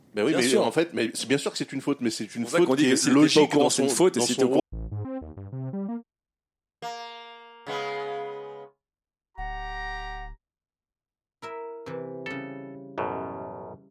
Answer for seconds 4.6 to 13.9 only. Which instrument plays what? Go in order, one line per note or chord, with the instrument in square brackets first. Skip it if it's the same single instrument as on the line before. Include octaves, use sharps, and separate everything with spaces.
[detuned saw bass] A1
G#2
C4
D#2
G2
C3
G3
A#3
[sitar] A#3
C#3 G#3 B3
[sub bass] D1 [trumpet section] G4 A#5 [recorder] F#5
[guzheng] E4 A#4 E5
C3 E3
[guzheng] C#3 G3 [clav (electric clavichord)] A4
[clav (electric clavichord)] A1 F#2 B2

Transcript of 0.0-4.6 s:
Ben oui, Bien mais sûr. en fait, mais c'est bien sûr que c'est une faute, mais c'est une faute qu'on dit qui que est logique dans c'est son, une faute, et dans si c'est